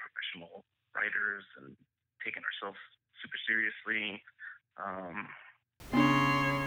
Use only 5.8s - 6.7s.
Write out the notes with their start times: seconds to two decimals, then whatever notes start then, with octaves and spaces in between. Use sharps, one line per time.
5.93 C#3 B3 D4 C#5 C6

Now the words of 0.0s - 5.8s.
professional writers and taking ourselves super seriously. Um,